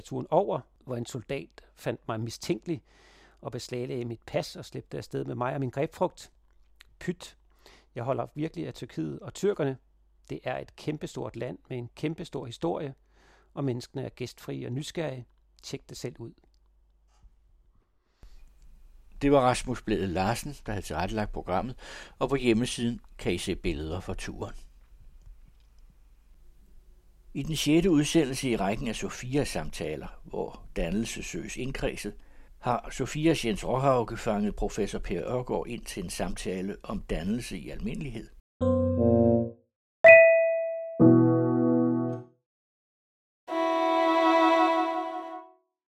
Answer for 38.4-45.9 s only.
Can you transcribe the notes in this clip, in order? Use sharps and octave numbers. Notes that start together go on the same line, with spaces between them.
F#2 B3 C5
A#2
E5 B6 D#7
B2 E3
E4 F#4